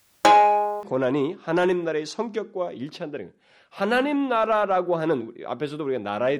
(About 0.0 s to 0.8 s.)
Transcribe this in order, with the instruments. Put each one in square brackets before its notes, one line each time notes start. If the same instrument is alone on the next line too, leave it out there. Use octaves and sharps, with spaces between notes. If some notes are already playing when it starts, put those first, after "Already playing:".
[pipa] G#3